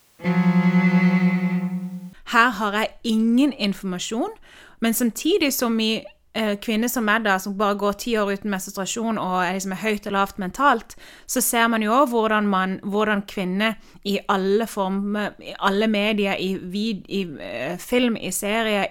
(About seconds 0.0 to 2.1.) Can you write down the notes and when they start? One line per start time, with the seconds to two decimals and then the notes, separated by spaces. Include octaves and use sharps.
0.21 F3 F#3